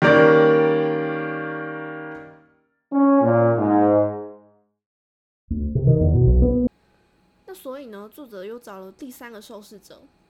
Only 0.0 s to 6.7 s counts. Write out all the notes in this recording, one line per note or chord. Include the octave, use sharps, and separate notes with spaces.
D#3 G3 A#3 C#4 A#4 D5
C#4
A#2
G#2
D2
C3
D#3
E2
B2
B1
B3